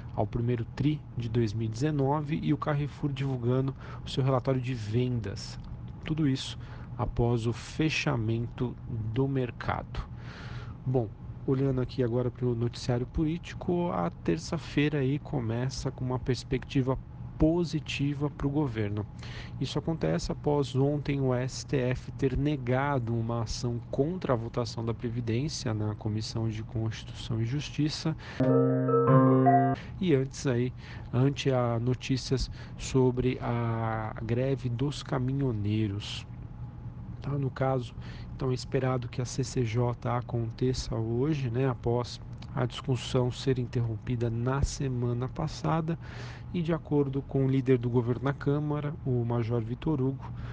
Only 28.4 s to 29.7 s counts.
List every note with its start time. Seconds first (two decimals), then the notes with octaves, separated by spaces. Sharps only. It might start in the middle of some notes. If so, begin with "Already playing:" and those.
Already playing: C3 D#5
28.49 A#4
28.69 D#5
28.88 A#4
29.07 C3 C6
29.27 G4
29.46 F5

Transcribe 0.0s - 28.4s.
ao primeiro TRI de 2019 e o Carrefour divulgando o seu relatório de vendas. Tudo isso após o fechamento do mercado. Bom, olhando aqui agora para o noticiário político, a terça-feira aí começa com uma perspectiva positiva para o governo. Isso acontece após ontem o STF ter negado uma ação contra a votação da Previdência na Comissão de Constituição e Justiça